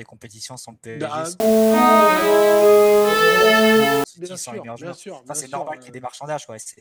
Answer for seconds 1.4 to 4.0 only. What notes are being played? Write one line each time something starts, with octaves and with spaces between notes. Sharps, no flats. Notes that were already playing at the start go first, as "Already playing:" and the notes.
Already playing: A3
B3 D#4
A3
G#3
F#3
G#3 E4
G#4
E3 A4
E3
F#3
A3
A3
C#3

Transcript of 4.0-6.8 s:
bien, sûr, bien sûr, enfin, c'est normal qu'il y ait des marchandages, ouais.